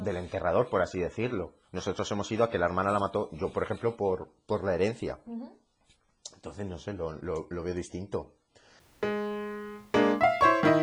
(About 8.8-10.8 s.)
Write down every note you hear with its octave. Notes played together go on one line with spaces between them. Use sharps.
G#3
G#3 A#3 D4
E5 F5
E4 C5 C#5 C#6
D#3 E4 D#5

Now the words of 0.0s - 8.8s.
del enterrador, por así decirlo. Nosotros hemos ido a que la hermana la mató, yo por ejemplo, por, por la herencia. Entonces, no sé, lo, lo- lo veo distinto.